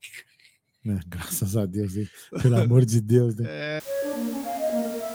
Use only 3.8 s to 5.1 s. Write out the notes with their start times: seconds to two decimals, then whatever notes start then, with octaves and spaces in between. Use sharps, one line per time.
3.86 C#5
4.03 D4
4.15 A#3
4.32 C#4
4.45 F5
4.59 D#5
4.71 A#3
4.83 A#4
4.99 E5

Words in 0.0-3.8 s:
É, graças a Deus, hein? pelo amor de Deus, né?